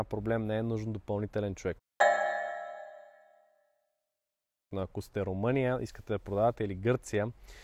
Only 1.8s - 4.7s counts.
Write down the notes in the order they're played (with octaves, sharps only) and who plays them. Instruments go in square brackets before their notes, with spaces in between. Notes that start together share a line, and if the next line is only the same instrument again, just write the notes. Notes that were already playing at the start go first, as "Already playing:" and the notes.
[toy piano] D5 D#5 F5 G5 E6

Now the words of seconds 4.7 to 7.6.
Но ако сте Румъния, искате да продавате или Гърция,